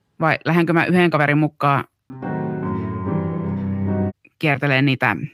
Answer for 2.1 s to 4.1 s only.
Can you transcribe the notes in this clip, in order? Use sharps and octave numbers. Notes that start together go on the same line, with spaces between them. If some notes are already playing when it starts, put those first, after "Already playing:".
Already playing: C3
A2 D#3 F#3 C4 F#4
F#2 A2
G2 E3 G3 C4
C3
F#3 C4 D#4 F#4